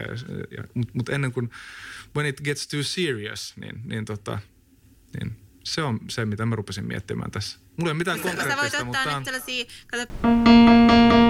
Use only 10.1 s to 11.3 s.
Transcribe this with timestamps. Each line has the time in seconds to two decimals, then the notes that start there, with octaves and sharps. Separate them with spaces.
10.24 A#3
10.46 A#3
10.67 A#3
10.89 A#3
11.10 A#3